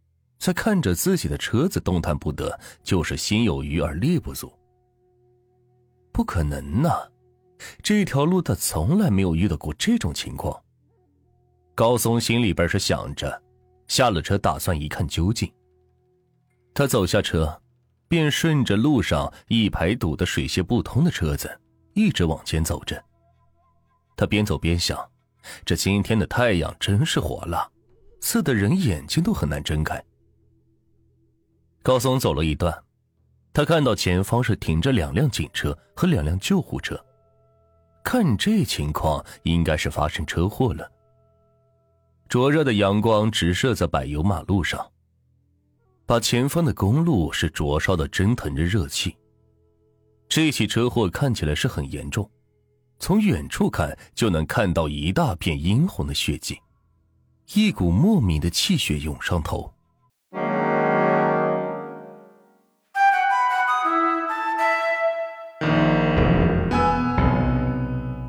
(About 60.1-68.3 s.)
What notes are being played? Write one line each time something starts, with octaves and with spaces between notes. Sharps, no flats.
D#3 F#3 G#3 A#3 C#4 D4
G5
F#5
B5
F#5
D#6
E4
A5
E5
A#1 D#3
E1 F2
B3 G#5 E6
B1 C3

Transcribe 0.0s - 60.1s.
再看着自己的车子动弹不得，就是心有余而力不足。不可能呐，这条路他从来没有遇到过这种情况。高松心里边是想着，下了车打算一看究竟。他走下车，便顺着路上一排堵得水泄不通的车子，一直往前走着。他边走边想。这今天的太阳真是火辣，刺得人眼睛都很难睁开。高松走了一段，他看到前方是停着两辆警车和两辆救护车，看这情况，应该是发生车祸了。灼热的阳光直射在柏油马路上，把前方的公路是灼烧的蒸腾着热气。这起车祸看起来是很严重。从远处看，就能看到一大片殷红的血迹，一股莫名的气血涌上头，